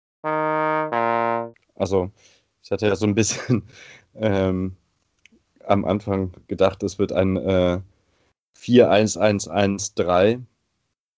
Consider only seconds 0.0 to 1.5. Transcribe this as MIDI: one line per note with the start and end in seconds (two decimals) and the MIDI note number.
0.25 0.86 51
0.92 1.45 46